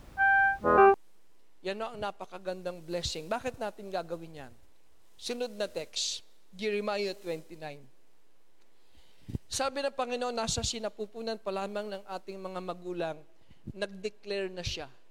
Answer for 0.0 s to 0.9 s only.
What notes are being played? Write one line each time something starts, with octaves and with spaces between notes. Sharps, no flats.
G5
E2 G#3
G4